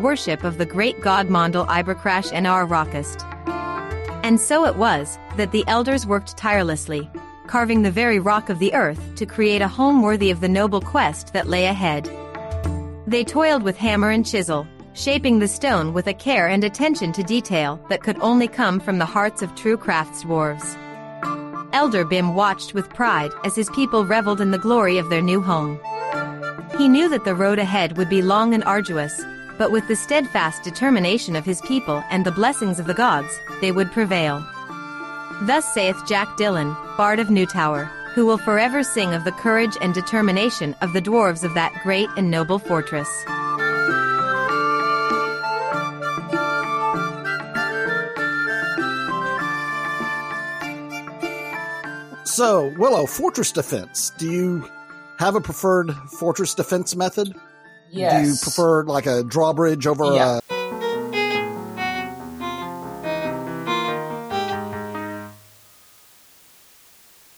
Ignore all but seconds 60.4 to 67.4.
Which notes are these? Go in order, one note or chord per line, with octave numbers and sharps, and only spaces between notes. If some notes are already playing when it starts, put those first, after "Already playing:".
F#3 B4
A3
A#4
B2
B3 G#4
A2
F#3
E2 F#4
C3
E2
C3 F4
F3
C#2
E3 D#4
C3
E3
A#3 F4
D#3
A#3
G#2 G4
G#2
G#2
D#4